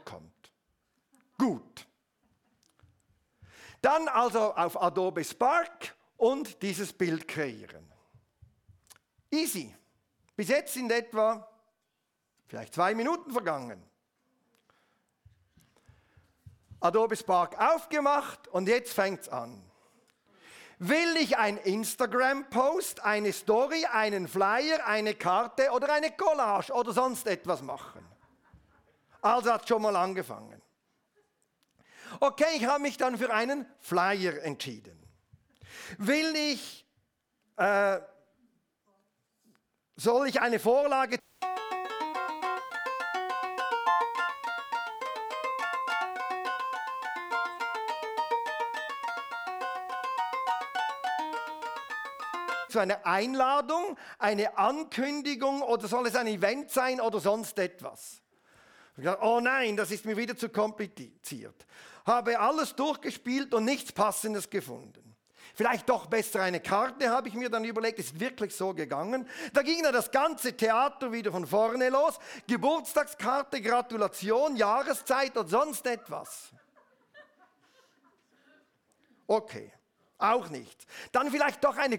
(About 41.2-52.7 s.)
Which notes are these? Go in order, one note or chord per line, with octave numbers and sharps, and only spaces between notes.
F#4
A4 C#5
F#4
A4 C#5
D#4
F#4 C5 F5
D#4
F#4 C5 F5
C5
F5 A5
C5
F5 A5
F#4
C5 F#5
F#4
C5 F#5
A#4
F5 A5 C6
A#4
F5 A5 C6
C#5
F5 A#5
C#5
F5 A#5
A4
C5 D#5
A4
C5 D#5
C5
F5 A5 C#6
C5
F5 A5 C#6
F#4
C5 F#5
F#4
C5 F#5
C5
F#5 A5
C5
F#5 A5
F4
A#4 F5 C6
F4
A#4 F5 C6
A4
D#5 A#5
A4
D#5 A#5
A#4
D#5 A5
A#4
D#5 A5
C#5
F5 A#5
C#5
F5 A#5
F#4
C5 F#5
F#4
C5 F#5
C5
F#5 A#5 D#6
C5
F#5 A#5 D#6
C#5
F#5 A5
C#5
F#5 A5
D#4
A#4 D#5
D#4
A#4 D#5
C#5
A5 D#6
C#5
A5 D#6
F4
C5 F5 C6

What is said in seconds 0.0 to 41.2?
kommt. Gut. Dann also auf Adobe Spark und dieses Bild kreieren. Easy. Bis jetzt sind etwa vielleicht zwei Minuten vergangen. Adobe Spark aufgemacht und jetzt fängt's an. Will ich ein Instagram-Post, eine Story, einen Flyer, eine Karte oder eine Collage oder sonst etwas machen? Also hat schon mal angefangen. Okay, ich habe mich dann für einen Flyer entschieden. Will ich, äh, soll ich eine Vorlage